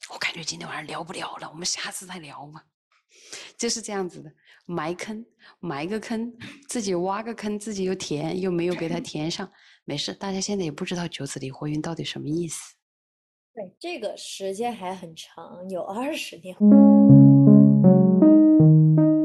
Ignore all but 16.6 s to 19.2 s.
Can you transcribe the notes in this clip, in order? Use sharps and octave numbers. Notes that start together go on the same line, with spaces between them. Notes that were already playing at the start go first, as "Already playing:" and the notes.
Already playing: G#3
C#4
C#3
G#3
F#3
D#4
D#3
D#4